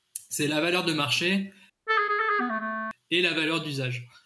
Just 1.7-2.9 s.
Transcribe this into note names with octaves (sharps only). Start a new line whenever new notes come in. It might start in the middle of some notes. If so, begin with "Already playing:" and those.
A4
G#4
G#4
A4
G#4
B3
A3
A3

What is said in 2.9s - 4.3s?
et la valeur d'usage.